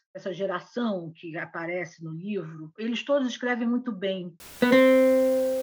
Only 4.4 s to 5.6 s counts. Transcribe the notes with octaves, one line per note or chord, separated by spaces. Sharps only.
B3
C4